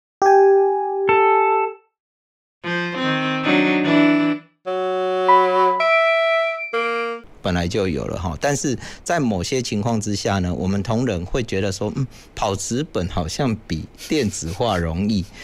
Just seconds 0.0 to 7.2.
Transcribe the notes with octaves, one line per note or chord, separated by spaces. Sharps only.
G4 G#5
A4
F3 C5
D#3 C4
F#3 D4 D#4
E3 D4 E4
F#3
B5
E5 D7
A#3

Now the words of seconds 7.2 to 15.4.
本来就有了哈，但是在某些情况之下呢，我们同仁会觉得说，嗯，跑纸本好像比电子化容易。